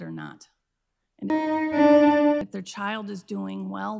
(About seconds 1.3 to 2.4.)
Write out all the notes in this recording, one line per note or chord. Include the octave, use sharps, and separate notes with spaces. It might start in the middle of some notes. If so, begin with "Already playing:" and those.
Already playing: D#4
D4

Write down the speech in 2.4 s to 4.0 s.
if their child is doing well